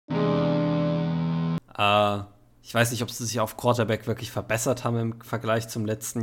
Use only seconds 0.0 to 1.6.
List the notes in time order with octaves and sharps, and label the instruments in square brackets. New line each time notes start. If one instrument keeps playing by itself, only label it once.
[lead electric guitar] E2 [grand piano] C3 G#3 [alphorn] D4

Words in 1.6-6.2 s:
Äh, ich weiß nicht, ob sie sich auf Quarterback wirklich verbessert haben im Vergleich zum letzten